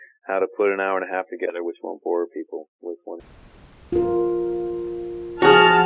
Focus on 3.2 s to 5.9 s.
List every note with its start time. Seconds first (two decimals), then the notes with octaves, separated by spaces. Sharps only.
3.92 F4 A#4
5.42 F3 F#4 G#4 A5 F6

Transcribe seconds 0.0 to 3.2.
how to put an hour and a half together, which won't bore people with one